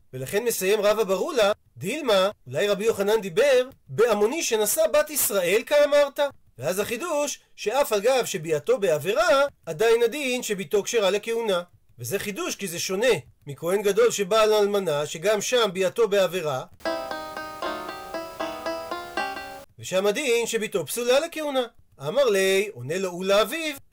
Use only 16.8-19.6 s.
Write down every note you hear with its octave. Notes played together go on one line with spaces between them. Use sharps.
G3 C4 D#4 E4
D#4
D#4
F#3 A3 C4 D#4 F4
G4
E4
D#3 G#3 B3 D#4 E4
E4
F4
G#3 C#4 G4
G4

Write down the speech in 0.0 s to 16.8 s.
ולכן מסיים רבא ברולה, דילמה, אולי רבי יוחנן דיבר, בעמוני שנשא בת ישראל כאמרת. ואז החידוש, שאף אגב שביאתו בעבירה, עדיין הדין שביתו כשרה לכהונה. וזה חידוש כי זה שונה מכהן גדול שבא על אלמנה, שגם שם ביאתו בעבירה,